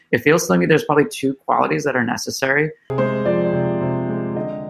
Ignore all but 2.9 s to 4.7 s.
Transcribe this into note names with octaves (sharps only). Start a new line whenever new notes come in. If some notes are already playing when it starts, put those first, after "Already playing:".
Already playing: C3 G#4
G#3 C5
F3 D5
C3
C3
G#3
D3 D#5